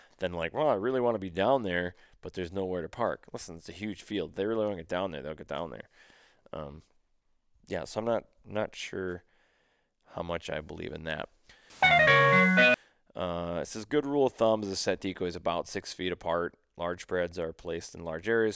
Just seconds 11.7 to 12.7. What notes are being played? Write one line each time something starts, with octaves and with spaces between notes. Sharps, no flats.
D#2 F#5
F5
D#5
C#3 A#4 C#5
F#3
B3 B4 D#5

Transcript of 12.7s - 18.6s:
Uh, it says good rule of thumb is to set decoys about six feet apart Large spreads are placed in large areas.